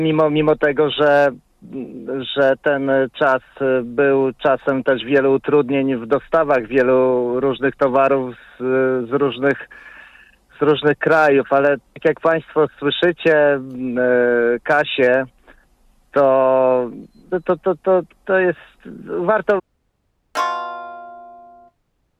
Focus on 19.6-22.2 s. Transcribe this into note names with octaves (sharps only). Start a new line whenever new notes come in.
B2 F4 C#6